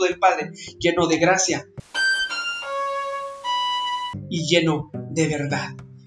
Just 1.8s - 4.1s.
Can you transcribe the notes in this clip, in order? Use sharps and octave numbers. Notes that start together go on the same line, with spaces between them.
G6
F6
C#5
B5